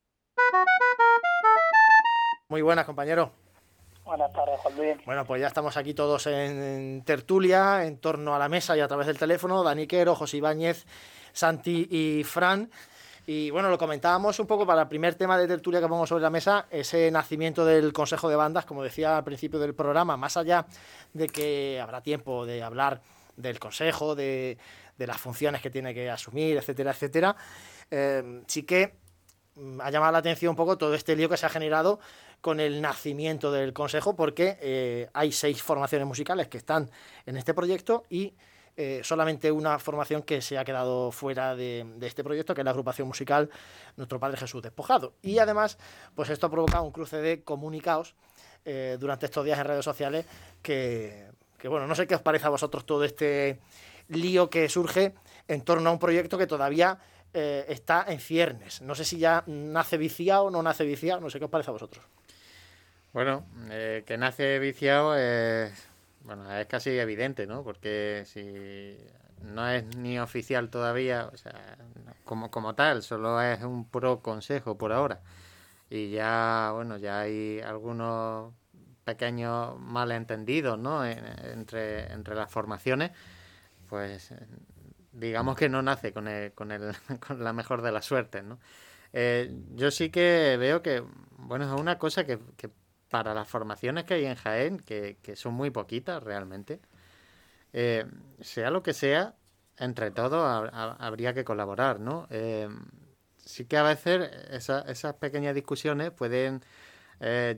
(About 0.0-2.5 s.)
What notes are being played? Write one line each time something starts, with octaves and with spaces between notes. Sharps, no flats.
B4
F#4
F#5
B4
A#4
F5
A4
E5
A5
A5
A#5